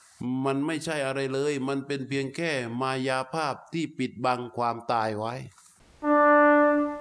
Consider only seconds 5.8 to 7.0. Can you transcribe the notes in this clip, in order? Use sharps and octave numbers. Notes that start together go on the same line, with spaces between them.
D4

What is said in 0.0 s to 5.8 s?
มันไม่ใช่อะไรเลย มันเป็นเพียงแค่มายาภาพที่ปิดบังความตายไว้